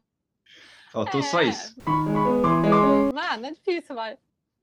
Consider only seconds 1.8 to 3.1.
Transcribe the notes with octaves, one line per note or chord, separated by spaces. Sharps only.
D#3 B5 C#6
G#3
B5 C#6
B3
E3 C6 D6
G#3
C6 D6
C#4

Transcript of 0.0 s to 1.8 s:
faltou é, só isso.